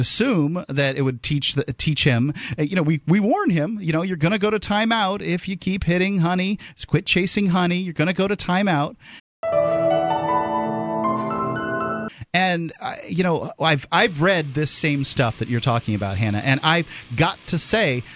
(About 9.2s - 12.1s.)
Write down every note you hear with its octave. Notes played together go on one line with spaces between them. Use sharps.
E5
E3 D5
E3 E5
E3 F#5
E3 A5
A3 B5
A3
E3
A3
C3 C6
E3
E6
C3
F#6
A3
A3 E6